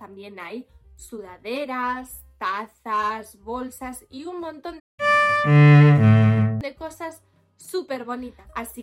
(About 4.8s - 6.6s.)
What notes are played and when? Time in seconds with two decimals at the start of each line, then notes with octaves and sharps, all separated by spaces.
5.01 D5
5.46 D3
6.00 A2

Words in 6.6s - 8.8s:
de cosas súper bonitas. Así